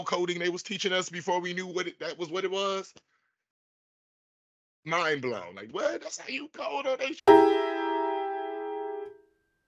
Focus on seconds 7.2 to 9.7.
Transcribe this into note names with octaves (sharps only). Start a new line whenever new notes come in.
E4 G4 G#4 A#5